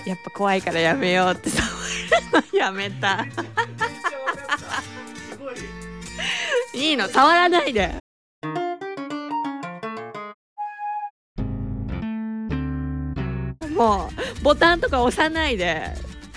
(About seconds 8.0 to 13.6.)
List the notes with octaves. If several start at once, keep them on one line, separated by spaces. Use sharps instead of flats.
D#3
F4
G4
C#4
D4
A#5
C#4
F3
A3
A#2
G#3
G#5
F#1 G#2 C3
C2 F2
A3
D2 D3 F3 C4
C2 C3 F3 F#3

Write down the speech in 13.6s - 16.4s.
もうボタンとか押さないで。